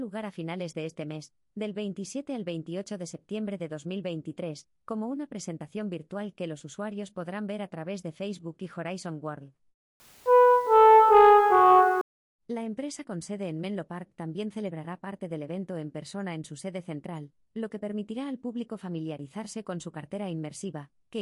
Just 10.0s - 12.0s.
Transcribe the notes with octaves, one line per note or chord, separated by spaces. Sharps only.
B4
A4
G#4
F#4